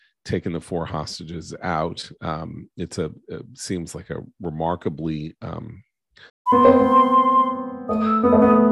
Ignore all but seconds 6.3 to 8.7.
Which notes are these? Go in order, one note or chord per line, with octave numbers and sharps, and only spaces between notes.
B5
B3 C6
C4
B3
A3 D#6
E6
B3 D#6
A3
B3 D#6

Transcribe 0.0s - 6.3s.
taken the four hostages out. Um, it's a it seems like a remarkably um,